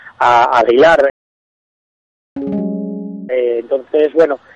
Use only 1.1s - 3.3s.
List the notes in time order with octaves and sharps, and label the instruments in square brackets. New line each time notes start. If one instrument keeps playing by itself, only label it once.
[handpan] C#4
G#4
G3
G#3
F#3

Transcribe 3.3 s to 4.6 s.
Eh, entonces, bueno,